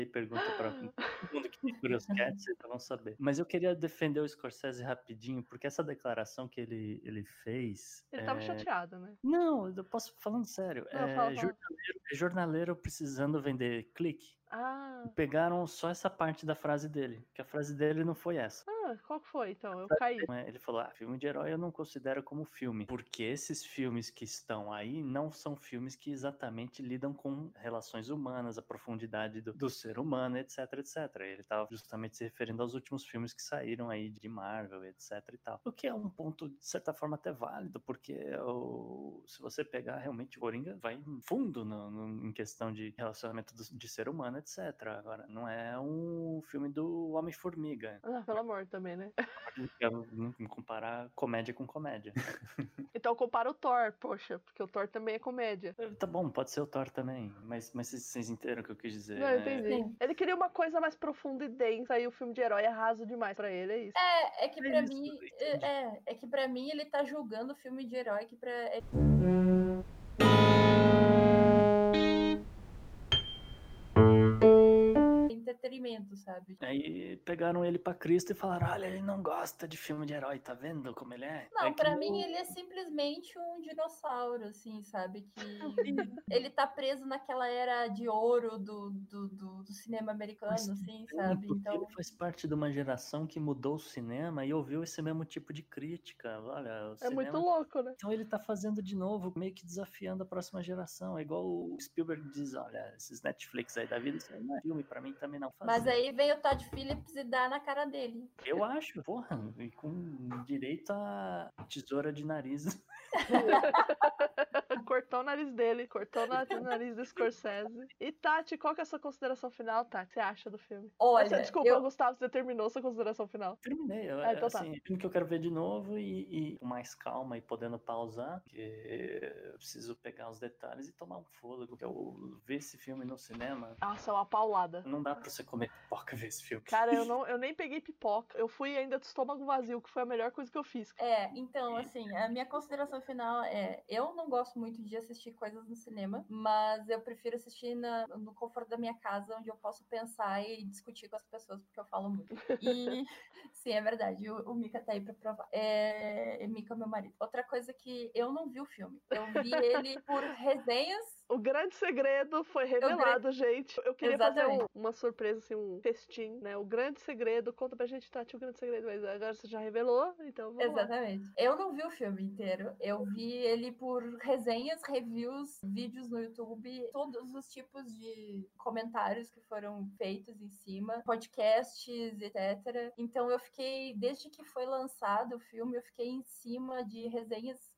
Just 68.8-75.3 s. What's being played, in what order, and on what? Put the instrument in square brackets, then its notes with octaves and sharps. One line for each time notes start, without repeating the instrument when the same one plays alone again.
[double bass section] D2
F#3
[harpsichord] A1 D2 D#5 [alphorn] G#3 [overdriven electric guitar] A#3 B5
[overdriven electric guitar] D#4
[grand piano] G7
A2
A3
D4